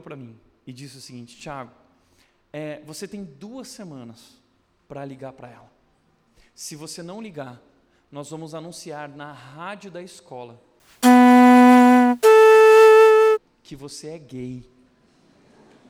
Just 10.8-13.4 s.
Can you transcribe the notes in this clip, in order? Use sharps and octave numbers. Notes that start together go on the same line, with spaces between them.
B3
A4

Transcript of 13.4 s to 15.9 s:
que você é gay.